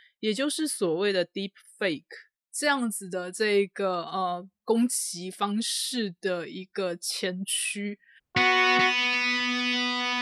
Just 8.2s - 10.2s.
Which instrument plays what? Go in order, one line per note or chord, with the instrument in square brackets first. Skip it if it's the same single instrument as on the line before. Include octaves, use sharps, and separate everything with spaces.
[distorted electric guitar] B3 [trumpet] F#4
[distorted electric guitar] B3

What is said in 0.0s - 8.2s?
也就是所谓的 deep fake 这样子的这个呃攻击方式的一个前驱？